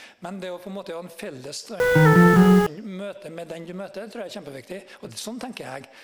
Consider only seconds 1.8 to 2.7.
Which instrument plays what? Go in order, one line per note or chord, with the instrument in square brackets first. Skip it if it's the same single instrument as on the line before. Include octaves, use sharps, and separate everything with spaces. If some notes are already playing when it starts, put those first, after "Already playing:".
Already playing: [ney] B4
[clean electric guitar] D#3
[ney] A4
[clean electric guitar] F3
[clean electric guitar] F#3 [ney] G#4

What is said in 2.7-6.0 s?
møte med den du møter, tror jeg er kjempeviktig. Og sånn tenker jeg.